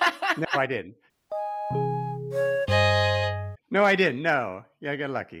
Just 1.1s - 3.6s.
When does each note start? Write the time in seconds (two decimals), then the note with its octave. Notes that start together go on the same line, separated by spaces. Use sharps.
1.32 D#5 G#5
1.71 C3 E3 G#4
2.32 C#5
2.68 G2 G#4 C5 D#5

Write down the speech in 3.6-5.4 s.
No, I didn't. No. Yeah, I got lucky.